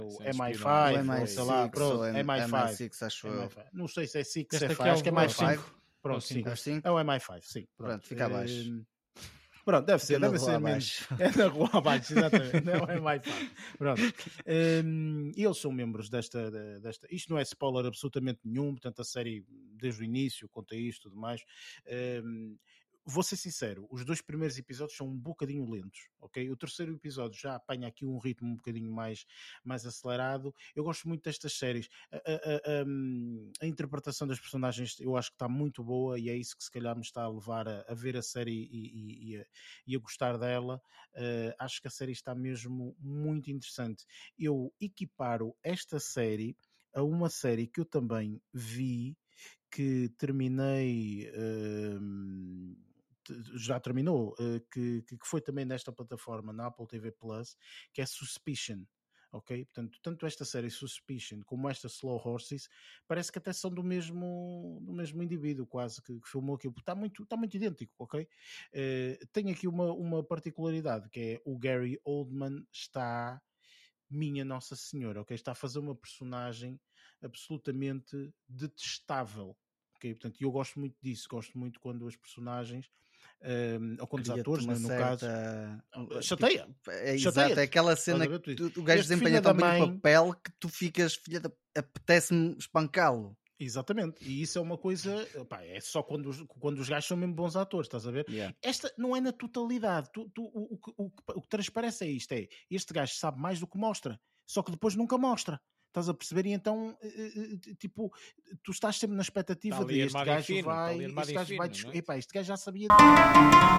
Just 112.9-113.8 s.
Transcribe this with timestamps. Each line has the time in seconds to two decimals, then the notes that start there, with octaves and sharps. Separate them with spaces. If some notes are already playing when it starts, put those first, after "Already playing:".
Already playing: G#3 G#4
112.99 D4
113.08 C#3
113.16 E4
113.35 D3 F4
113.52 F4
113.61 F#3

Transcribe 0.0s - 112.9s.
o MI5, MI6, sei lá, pronto, MI5. MI6, acho MI5. Não sei se é 6, é 5, acho que é MI5. Pronto, sim. É o MI5, sim. Pronto, pronto fica abaixo. Pronto, deve ser, deve ser menos. É na rua abaixo, exatamente. não é mais fácil. Pronto. Um, eles são membros desta, desta. Isto não é spoiler absolutamente nenhum, portanto, a série, desde o início, conta isto e tudo mais. Um, vou ser sincero, os dois primeiros episódios são um bocadinho lentos, ok? O terceiro episódio já apanha aqui um ritmo um bocadinho mais, mais acelerado. Eu gosto muito destas séries. A, a, a, a interpretação das personagens eu acho que está muito boa e é isso que se calhar me está a levar a, ver a série e, e, e, a, gostar dela. Uh, acho que a série está mesmo muito interessante. Eu equiparo esta série a uma série que eu também vi que terminei. Uh, já terminou, uh, que, que foi também nesta plataforma, na Apple TV Plus, que é Suspicion. Ok? Portanto, tanto esta série Suspicion como esta Slow Horses parece que até são do mesmo, do mesmo indivíduo, quase que, que filmou aquilo. Está muito, está muito idêntico, ok? Uh, tem aqui uma, uma particularidade que é o Gary Oldman está minha Nossa Senhora, ok? Está a fazer uma personagem absolutamente detestável. Ok? Portanto, eu gosto muito disso, gosto muito quando as personagens, um, ou quando os atores, né, no caso, uh, chateia. Tipo, é exato, é aquela cena que tu, o gajo desempenha tão bem o papel que tu ficas, filha da... apetece-me espancá-lo. Exatamente, e isso é uma coisa, pá, é só quando os, quando os gajos são mesmo bons atores, estás a ver? Yeah. Esta não é na totalidade, tu, tu, o, o, o, o que transparece é isto: é este gajo sabe mais do que mostra, só que depois nunca mostra. Estás a perceber? E então, eh, eh, eh, tipo, tu estás sempre na expectativa de este gajo fino, vai. Este gajo vai fino, é? Epá, este gajo já sabia